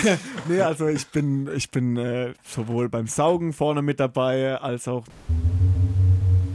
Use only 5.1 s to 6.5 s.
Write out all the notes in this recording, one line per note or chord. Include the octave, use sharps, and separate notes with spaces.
E2
F2
F#2
F2
F#2
F#2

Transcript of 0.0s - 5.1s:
nee, also ich bin, ich bin äh, sowohl beim Saugen vorne mit dabei, als auch,